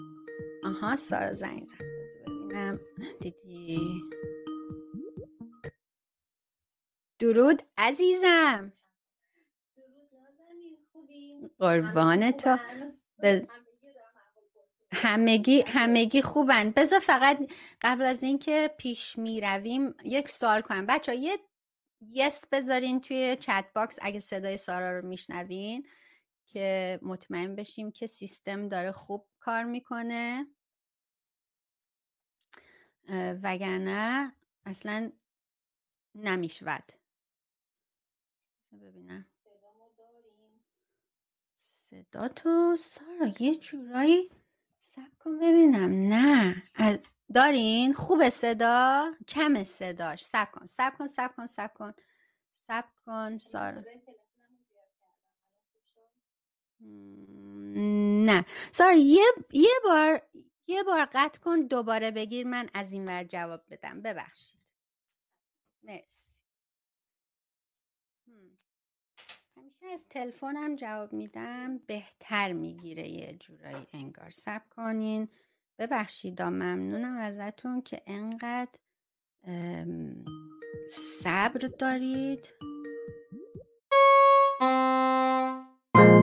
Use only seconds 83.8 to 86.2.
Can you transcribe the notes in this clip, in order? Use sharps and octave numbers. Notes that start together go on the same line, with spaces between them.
C#5
C4
A#2 F3 G#3 C6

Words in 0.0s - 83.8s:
آها سارا زنگ زد. ببینم. دیدی؟ درود عزیزم. قربان تو. همگی همگی خوبن. بذار فقط قبل از اینکه پیش می رویم یک سوال کنم. بچه یه yes بذارین توی chat box اگه صدای سارا رو میشنوین که مطمئن بشیم که سیستم داره خوب کار می‌کنه. وگرنه اصلا نمی‌شود. ببینم. صدا تو سارا یه جورایی سب کن ببینم. نه. دارین؟ خوب صدا؟ کم صداش. سب کن سب کن سب کن سب کن. سب کن سارا. نه. سارا یه, یه بار یه بار قطع کن دوباره بگیر من از این ور جواب بدم. ببخشید. مرسی. همیشه از تلفنم جواب میدم. بهتر می‌گیره یه جورایی انگار. سب کنین. ببخشید ممنونم ازتون که انقدر صبر دارید.